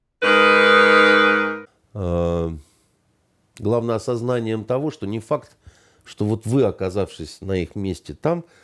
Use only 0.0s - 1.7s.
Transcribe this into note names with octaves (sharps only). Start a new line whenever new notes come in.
G#2 D#4 A#4 B4